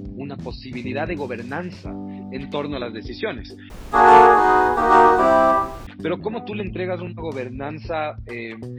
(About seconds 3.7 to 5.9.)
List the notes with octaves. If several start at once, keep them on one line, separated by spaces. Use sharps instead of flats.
A#3 D4 F#4 G#4
A4
G#4
B3 D#4 F#4
A#3 D#4 F#4 G4
G4
F#4
G3 C4 E4 G4